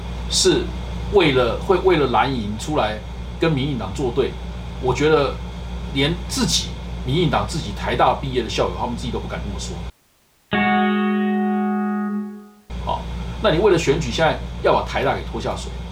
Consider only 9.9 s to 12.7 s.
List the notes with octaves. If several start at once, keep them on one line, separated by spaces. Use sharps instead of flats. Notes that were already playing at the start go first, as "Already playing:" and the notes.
G#3 F#4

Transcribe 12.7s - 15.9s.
好，那你为了选举现在要把台大给拖下水。